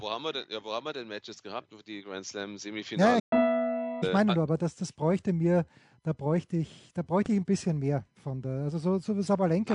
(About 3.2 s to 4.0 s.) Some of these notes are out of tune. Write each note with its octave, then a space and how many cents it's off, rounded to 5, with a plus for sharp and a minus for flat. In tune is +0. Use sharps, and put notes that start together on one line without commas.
B3 -25 E5 +0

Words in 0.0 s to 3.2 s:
Wo haben wir denn, ja, wo haben wir denn Matches gehabt, die Grand Slam Semifinale?